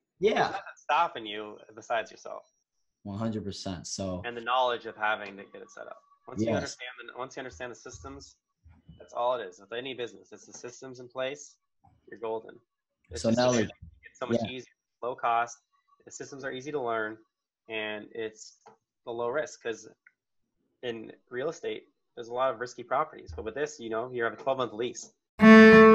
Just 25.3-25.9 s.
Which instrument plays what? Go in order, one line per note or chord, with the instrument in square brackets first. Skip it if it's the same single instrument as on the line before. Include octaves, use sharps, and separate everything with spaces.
[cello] A3